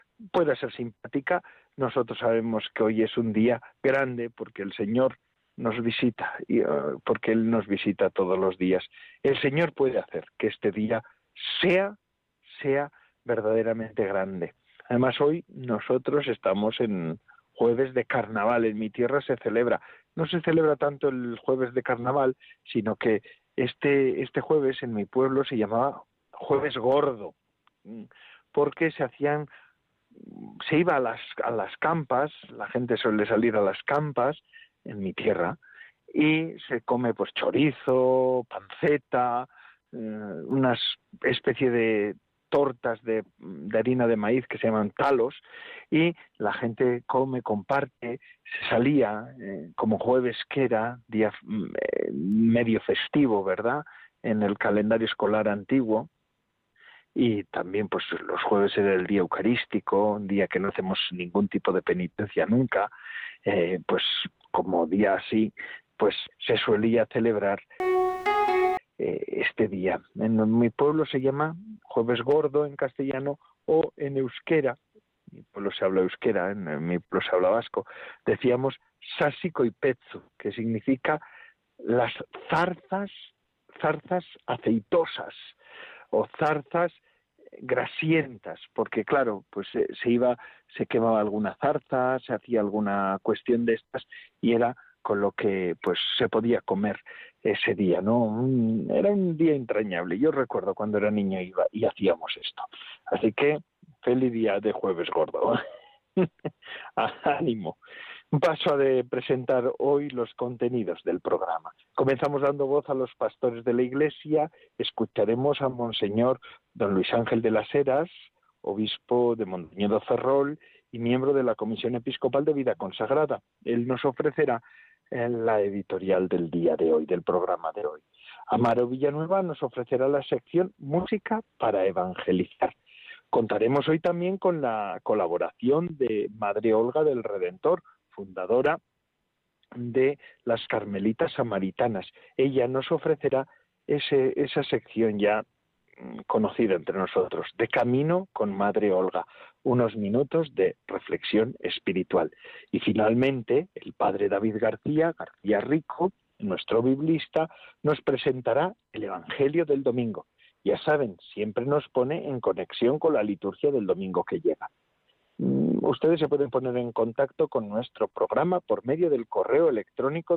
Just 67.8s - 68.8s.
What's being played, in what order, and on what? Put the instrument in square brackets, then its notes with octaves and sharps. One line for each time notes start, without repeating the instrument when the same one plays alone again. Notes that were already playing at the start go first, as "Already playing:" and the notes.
Already playing: [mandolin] F#4
G#4
F#4